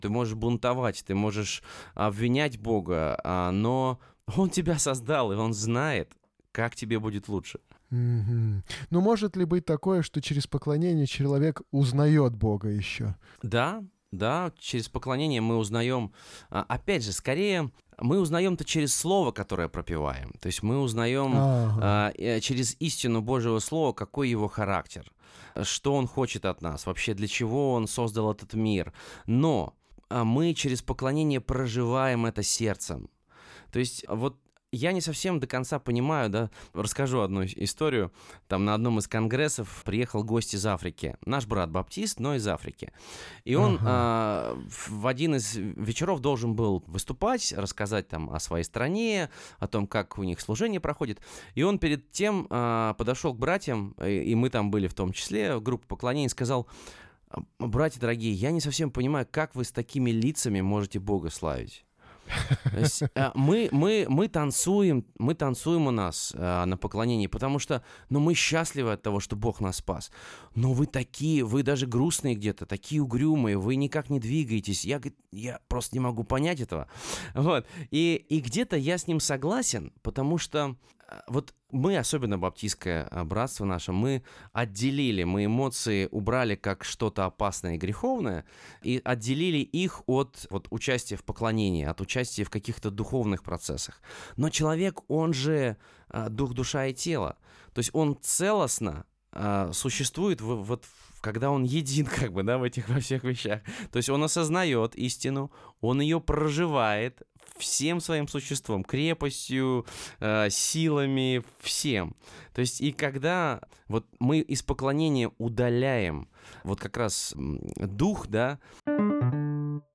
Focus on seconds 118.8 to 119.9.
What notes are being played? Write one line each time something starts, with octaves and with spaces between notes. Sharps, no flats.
D4
G#3
D4
B2
D3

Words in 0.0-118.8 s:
ты можешь бунтовать, ты можешь обвинять Бога, а, но Он тебя создал, и Он знает, как тебе будет лучше. Mm-hmm. Ну, может ли быть такое, что через поклонение человек узнает Бога еще? Да, да, через поклонение мы узнаем, а, опять же, скорее мы узнаем-то через слово, которое пропиваем. То есть мы узнаем ага. э, через истину Божьего Слова, какой его характер, что он хочет от нас, вообще для чего он создал этот мир. Но а мы через поклонение проживаем это сердцем. То есть вот я не совсем до конца понимаю, да, расскажу одну историю. Там на одном из конгрессов приехал гость из Африки. Наш брат баптист, но из Африки. И он ага. а, в один из вечеров должен был выступать, рассказать там о своей стране, о том, как у них служение проходит. И он перед тем а, подошел к братьям, и мы там были в том числе, группа поклонений, сказал, братья дорогие, я не совсем понимаю, как вы с такими лицами можете Бога славить. Э, мы, мы, мы танцуем, мы танцуем у нас э, на поклонении, потому что, ну, мы счастливы от того, что Бог нас спас. Но вы такие, вы даже грустные где-то, такие угрюмые, вы никак не двигаетесь. Я, я просто не могу понять этого. Вот. И, и где-то я с ним согласен, потому что э, вот мы, особенно баптистское э, братство наше, мы отделили, мы эмоции убрали как что-то опасное и греховное, и отделили их от вот, участия в поклонении, от участия в каких-то духовных процессах. Но человек, он же э, дух, душа и тело. То есть он целостно э, существует вот когда он един как бы, да, в этих во всех вещах. То есть он осознает истину, он ее проживает всем своим существом, крепостью, э, силами, всем. То есть и когда вот мы из поклонения удаляем вот как раз дух, да,